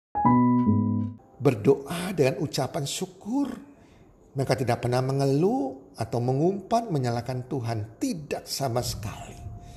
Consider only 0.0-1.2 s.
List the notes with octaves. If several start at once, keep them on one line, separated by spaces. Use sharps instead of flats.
G#5
B2 B3 B5
G#2 G#3 B3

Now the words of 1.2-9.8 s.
berdoa dengan ucapan syukur. Mereka tidak pernah mengeluh atau mengumpat menyalahkan Tuhan. Tidak sama sekali.